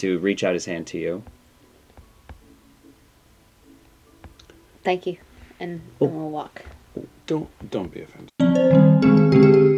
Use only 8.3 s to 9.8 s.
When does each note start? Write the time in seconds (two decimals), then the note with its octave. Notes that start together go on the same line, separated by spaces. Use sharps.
8.40 F3 C4 D5
8.55 C5
8.71 D#3 G3 C4
9.02 D#3 G#3 C4 G#4
9.17 G#4
9.32 D3 G#3 C4 G4
9.43 G#4
9.54 G4